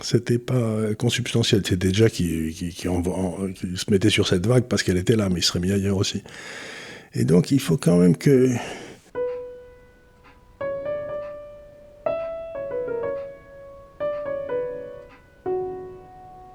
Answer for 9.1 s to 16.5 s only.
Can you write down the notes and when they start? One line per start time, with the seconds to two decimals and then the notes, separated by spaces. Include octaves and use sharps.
9.15 B4
10.61 C#5
10.85 D5
11.09 D5
12.06 E5
12.55 C#5
12.71 B4
12.88 A#4
13.03 C#5
14.00 D5
14.26 C#5
14.49 B4
15.46 F#4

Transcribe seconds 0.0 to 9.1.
consubstantiel. C'était déjà qui, qui, se mettait sur cette vague parce qu'elle était là, mais il serait mis ailleurs aussi. Et donc, il faut quand même que